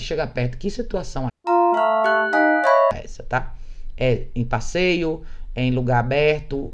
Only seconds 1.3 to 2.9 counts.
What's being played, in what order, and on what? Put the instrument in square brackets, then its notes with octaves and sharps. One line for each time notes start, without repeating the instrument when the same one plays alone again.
[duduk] F4 [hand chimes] A#5
[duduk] A3 [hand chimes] F5 F6
[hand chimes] G4 F#6
[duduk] D#4 [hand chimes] F5 G#5 F#6
[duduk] C#5 [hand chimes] D#5 E5 B5